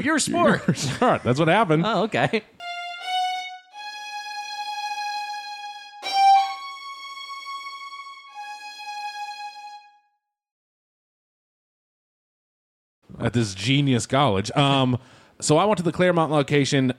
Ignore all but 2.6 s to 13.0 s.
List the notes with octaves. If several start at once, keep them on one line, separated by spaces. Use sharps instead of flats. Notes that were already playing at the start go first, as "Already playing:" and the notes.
Already playing: F5
F#5
G#5
G5
C#6
G#5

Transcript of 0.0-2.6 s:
You're a sport. Smart. That's what happened. oh, okay.